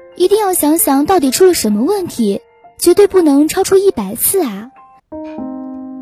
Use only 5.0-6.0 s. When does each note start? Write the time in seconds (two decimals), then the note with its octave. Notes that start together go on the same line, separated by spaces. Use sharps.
5.12 D#4
5.38 C4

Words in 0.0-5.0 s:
一定要想想到底出了什么问题，绝对不能超出一百次啊，